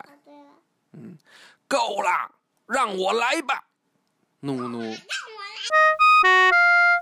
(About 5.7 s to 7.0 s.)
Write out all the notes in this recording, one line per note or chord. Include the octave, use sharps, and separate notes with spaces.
D#5
D#6
F#4
F5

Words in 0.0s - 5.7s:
啊，对了，嗯，够了，让我来吧！怒怒，让我来